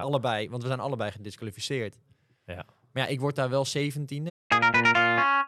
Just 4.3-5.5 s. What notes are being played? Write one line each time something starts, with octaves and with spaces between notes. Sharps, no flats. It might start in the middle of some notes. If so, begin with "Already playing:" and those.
A#2 G#4
A#4
A#2 B4
A#4
A#2 F4
C#4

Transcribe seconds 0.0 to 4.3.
allebei, want we zijn allebei gedisqualificeerd. Ja. Maar ja, ik word daar wel 17e.